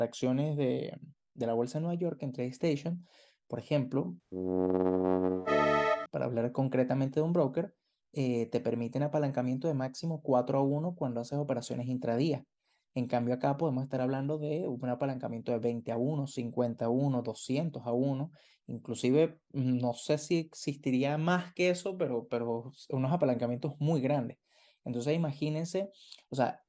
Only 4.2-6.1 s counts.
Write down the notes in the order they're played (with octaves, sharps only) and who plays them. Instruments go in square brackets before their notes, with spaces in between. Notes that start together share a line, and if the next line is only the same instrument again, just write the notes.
[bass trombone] F#2
[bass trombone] D2 [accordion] A4 D#5 E5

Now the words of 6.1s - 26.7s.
para hablar concretamente de un broker, eh, te permiten apalancamiento de máximo 4 a 1 cuando haces operaciones intradía. En cambio, acá podemos estar hablando de un apalancamiento de 20 a 1, 50 a 1, 200 a 1. Inclusive, no sé si existiría más que eso, pero, pero unos apalancamientos muy grandes. Entonces, imagínense, o sea,